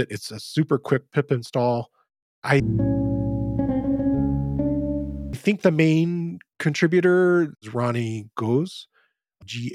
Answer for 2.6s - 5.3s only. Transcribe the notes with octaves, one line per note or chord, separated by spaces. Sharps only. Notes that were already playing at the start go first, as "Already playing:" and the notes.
Already playing: B1 A2
C#4
C#4
C4
C#4
C#4
C#2 C#3
D4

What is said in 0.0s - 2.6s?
it. It's a super quick pip install. I